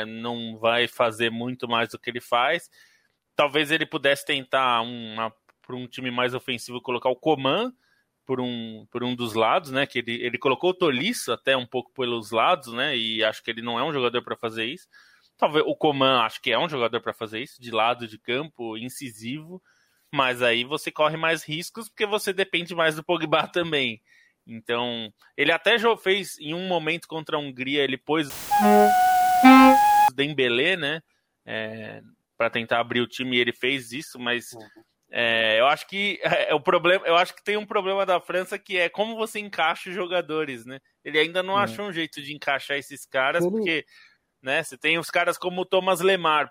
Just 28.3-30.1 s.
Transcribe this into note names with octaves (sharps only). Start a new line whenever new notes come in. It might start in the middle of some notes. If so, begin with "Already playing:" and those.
G#5
G#3 F#5
C4 G#5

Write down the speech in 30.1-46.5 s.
o Dembélé, né? É, para tentar abrir o time e ele fez isso, mas uhum. É, eu acho que é, o problema, eu acho que tem um problema da França que é como você encaixa os jogadores, né? Ele ainda não é. achou um jeito de encaixar esses caras, porque né, você tem os caras como o Thomas Lemar,